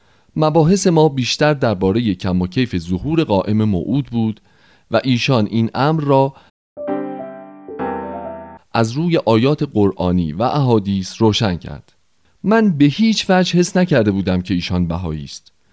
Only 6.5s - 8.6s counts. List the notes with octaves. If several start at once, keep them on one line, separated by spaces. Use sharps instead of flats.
D5
D3 G3 C4 G4 C5
E5
A4
E2 E3 G3 C4 A#4
D5
F5
E5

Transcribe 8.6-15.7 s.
از روی آیات قرآنی و احادیث روشن کرد. من به هیچ وجه حس نکرده بودم که ایشان بهایی است